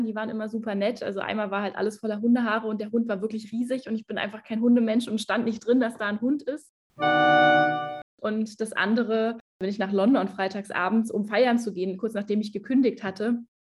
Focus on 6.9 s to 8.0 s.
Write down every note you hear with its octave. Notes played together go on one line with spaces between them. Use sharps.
B2 D3 D#3 D5 F#5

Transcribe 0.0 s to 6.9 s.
Die waren immer super nett. Also einmal war halt alles voller Hundehaare und der Hund war wirklich riesig und ich bin einfach kein Hundemensch und stand nicht drin, dass da ein Hund ist.